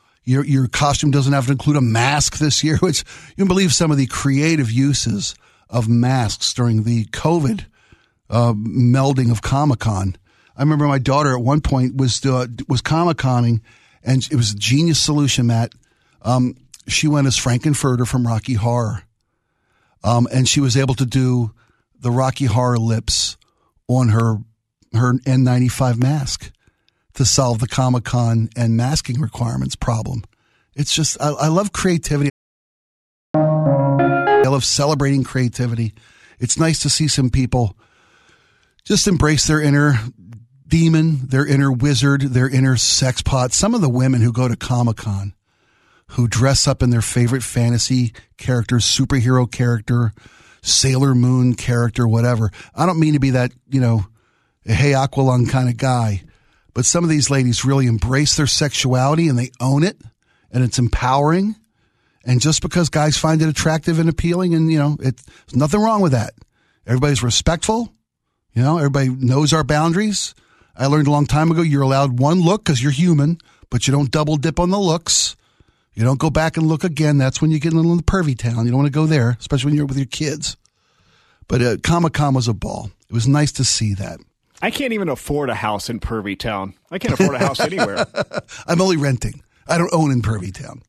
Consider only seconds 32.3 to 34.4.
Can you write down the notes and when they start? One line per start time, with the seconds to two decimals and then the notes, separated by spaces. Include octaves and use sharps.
33.34 D#3
33.66 C#3
33.79 C#3
33.99 F4
34.27 G#4